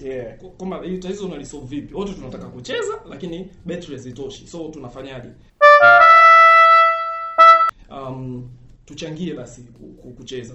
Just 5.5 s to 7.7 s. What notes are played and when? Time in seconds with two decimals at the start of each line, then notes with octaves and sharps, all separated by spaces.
5.62 D5
5.82 F5
6.00 E5
7.39 E5